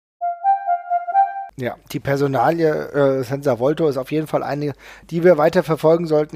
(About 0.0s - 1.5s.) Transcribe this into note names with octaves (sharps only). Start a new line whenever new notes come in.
F5
G5
F5
F5
F5
G5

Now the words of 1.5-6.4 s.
Ja, die Personalie äh, Senza Volto ist auf jeden Fall eine, die wir weiter verfolgen sollten.